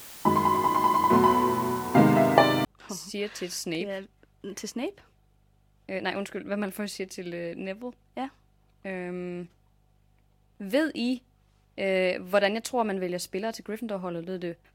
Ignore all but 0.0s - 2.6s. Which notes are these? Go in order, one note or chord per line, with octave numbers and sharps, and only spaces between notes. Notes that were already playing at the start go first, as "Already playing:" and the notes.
F#2 D#3 G#3 B5
C6
B5
C6
B5
C6
B5
C6
B5
E2 B2 F#3 A3 C6
B5
C3 D#3 G#3 B3 F5
E5
D5